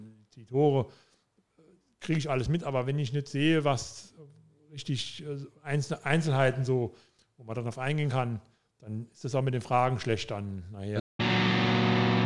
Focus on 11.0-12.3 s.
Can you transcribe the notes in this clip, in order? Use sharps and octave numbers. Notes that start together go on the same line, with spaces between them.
A#2 F#3